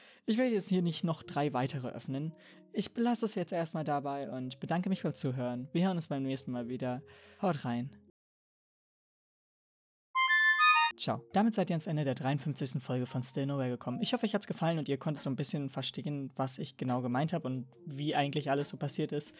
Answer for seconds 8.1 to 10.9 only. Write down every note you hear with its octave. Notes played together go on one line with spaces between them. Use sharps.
C6
A6
D#6
A#5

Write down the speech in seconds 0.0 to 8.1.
Ich werde jetzt hier nicht noch drei weitere öffnen. Ich belasse es jetzt erstmal dabei und bedanke mich beim Zuhören. Wir hören uns beim nächsten Mal wieder. Haut rein.